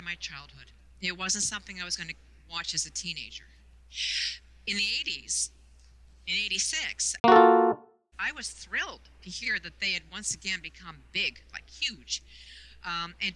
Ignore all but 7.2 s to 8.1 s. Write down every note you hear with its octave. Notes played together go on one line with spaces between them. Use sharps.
A#3 F4 F#4 A4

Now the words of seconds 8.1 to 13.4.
I was thrilled to hear that they had once again become big, like huge. Um, and